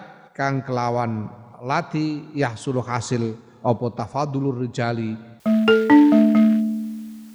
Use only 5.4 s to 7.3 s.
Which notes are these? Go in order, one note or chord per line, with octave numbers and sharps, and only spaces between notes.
A3
A4
D4
A3
A3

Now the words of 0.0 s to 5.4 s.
kang kelawan lati yahsulu hasil apa tafadulur rijali